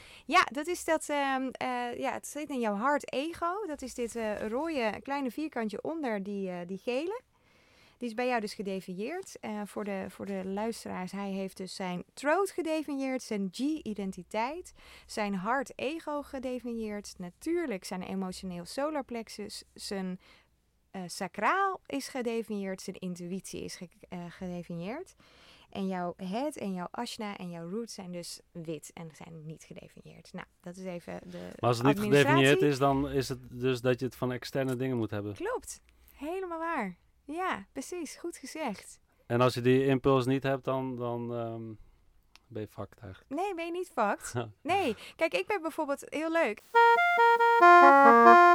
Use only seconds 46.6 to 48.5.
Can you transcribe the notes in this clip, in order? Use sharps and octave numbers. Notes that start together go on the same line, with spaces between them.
A#4
F5
A#4
A#4
F4
C#4
A#3
F4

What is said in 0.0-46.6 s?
Ja, dat is dat, uh, uh, ja, het zit in jouw hart ego. Dat is dit uh, rode kleine vierkantje onder die, uh, die gele. Die is bij jou dus gedefinieerd. voor, de, voor de luisteraars, hij heeft dus zijn throat gedefinieerd, zijn G-identiteit, zijn hart ego gedefinieerd, natuurlijk zijn emotioneel solar plexus, zijn sacraal is gedefinieerd, zijn intuïtie is gedefinieerd. En jouw head en jouw ashna en jouw root zijn dus wit en zijn niet gedefinieerd. Nou, dat is even de. Maar als het niet gedefinieerd is, dan is het dus dat je het van externe dingen moet hebben. Klopt, helemaal waar. Ja, precies, goed gezegd. En als je die impuls niet hebt, dan, dan um, ben je fucked eigenlijk. Nee, ben je niet fucked. nee, kijk, ik ben bijvoorbeeld heel leuk.